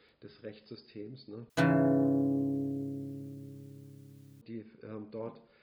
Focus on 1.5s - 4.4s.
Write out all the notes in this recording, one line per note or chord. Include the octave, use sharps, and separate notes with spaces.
G#2 C#3 E3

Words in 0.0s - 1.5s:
des Rechtssystems, ne?